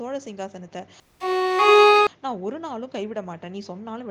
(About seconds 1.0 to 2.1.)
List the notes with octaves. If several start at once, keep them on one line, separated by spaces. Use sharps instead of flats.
F#4
G#4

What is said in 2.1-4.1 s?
நான் ஒரு நாளும் கைவிட மாட்டேன். நீ சொன்னாலும்